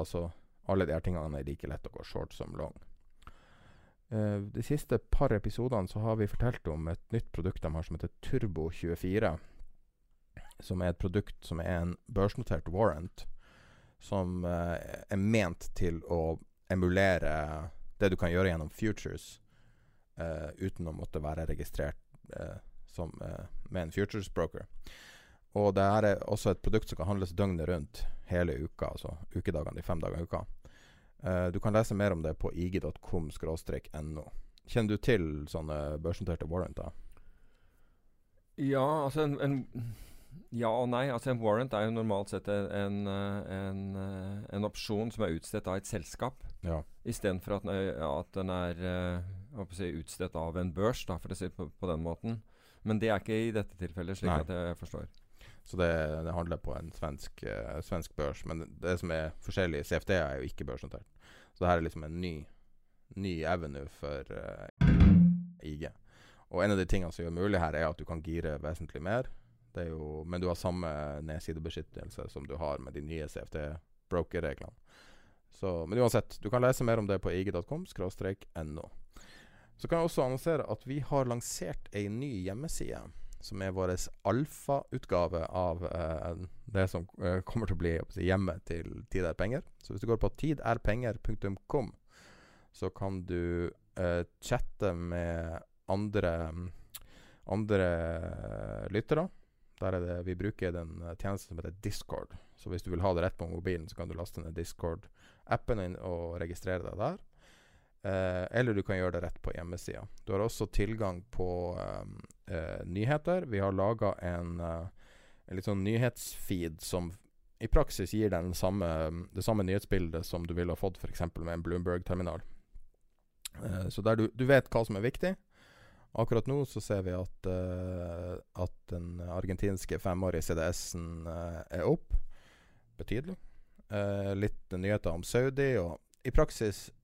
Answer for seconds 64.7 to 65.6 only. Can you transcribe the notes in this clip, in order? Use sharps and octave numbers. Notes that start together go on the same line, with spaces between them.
C#3
B3
C3
G2
F3